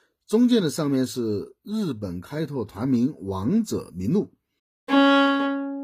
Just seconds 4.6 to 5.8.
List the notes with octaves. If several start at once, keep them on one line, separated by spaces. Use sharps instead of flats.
C#4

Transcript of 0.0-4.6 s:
中间的上面是日本开拓团名王者名录，